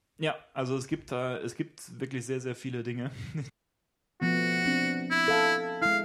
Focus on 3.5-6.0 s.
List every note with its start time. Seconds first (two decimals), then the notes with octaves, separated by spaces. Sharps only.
4.22 F3 A3 B3 F#4
4.65 C4 D4
5.11 E4
5.28 A4 F5
5.82 G#3 E4 F5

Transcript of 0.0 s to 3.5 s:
Ja, also es gibt da, es gibt wirklich sehr, sehr viele Dinge